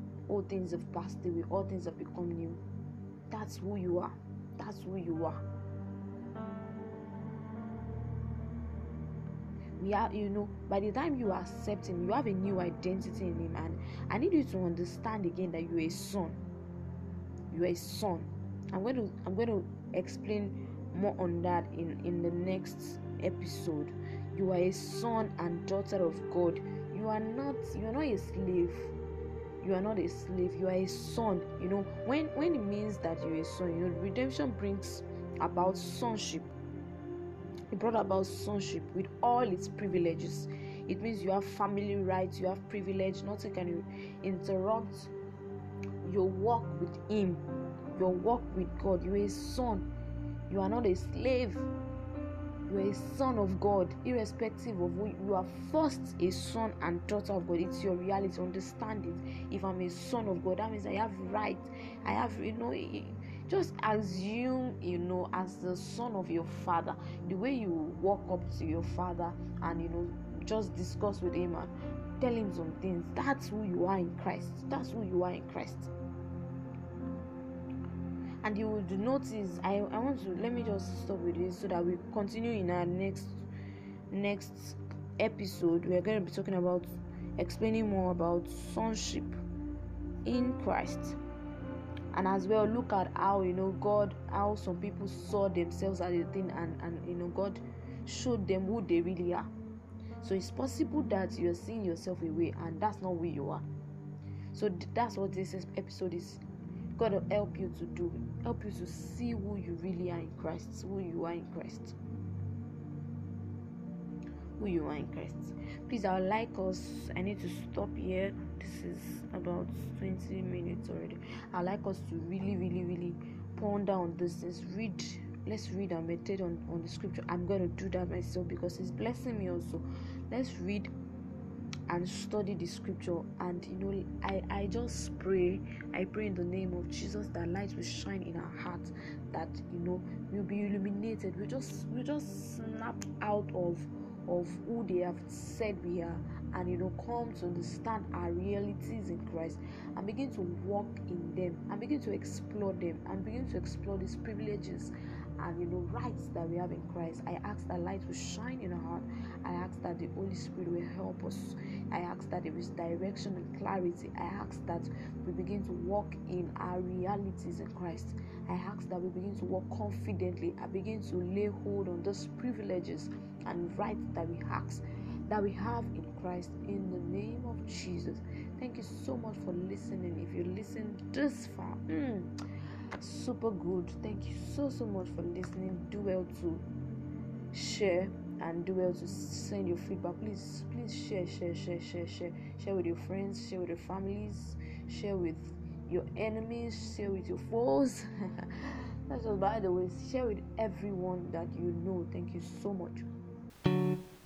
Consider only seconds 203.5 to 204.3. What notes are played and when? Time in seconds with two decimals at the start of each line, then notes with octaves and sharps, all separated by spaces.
203.66 D3 F#3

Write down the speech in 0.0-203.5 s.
All things have passed away. All things have become new. That's who you are. That's who you are. We are you know by the time you accept him you have a new identity in him. And i need you to understand again that you're a son. You're a son. I'm going to i'm going to explain more on that in in the next episode you are a son and daughter of god. You are not you are not a slave. You are not a slave. You are a son. You know when when it means that you're a son you know redemption brings about sonship. It brought about sonship with all its privileges. It means you have family rights you have privilege. Nothing can interrupt your walk with him your walk with god. You're a son. You are not a slave. You are a son of God, irrespective of who you are. First, a son and daughter of God. It's your reality. Understand it. If I'm a son of God, that means I have right. I have, you know, just assume you know as the son of your father the way you walk up to your father and you know just discuss with him and tell him some things that's who you are in christ that's who you are in christ and you would notice i i want to let me just stop with this so that we continue in our next next episode. We are going to be talking about explaining more about sonship in christ. And as well look at how you know god how some people saw themselves as a thing and and you know god showed them who they really are. So it's possible that you're seeing yourself away and that's not who you are. So that's what this episode is god will help you to do help you to see who you really are in christ who you are in christ who you are in Christ. Please, I like us. I need to stop here. This is about 20 minutes already. I would like us to really, really, really ponder on this things. Read. Let's read and meditate on, on the scripture. I'm going to do that myself because it's blessing me also. Let's read and study the scripture and you know i i just pray i pray in the name of jesus that light will shine in our hearts that you know we'll be illuminated. We just we just snap out of of who they have said we are and you know come to understand our realities in Christ and begin to walk in them and begin to explore them and begin to explore these privileges and you know rights that we have in Christ. I ask that light will shine in our heart. I ask that the Holy Spirit will help us. I ask that there is direction and clarity. I ask that we begin to walk in our realities in Christ. I ask that we begin to walk confidently. I begin to lay hold on those privileges and rights that we ask that we have in Christ in the name of Jesus. Thank you so much for listening. If you listen this far, mm, super good. Thank you so so much for listening. Do well to share and do well to send your feedback. Please, please share, share, share, share, share, share with your friends, share with your families, share with your enemies, share with your foes. That's just by the way, share with everyone that you know. Thank you so much.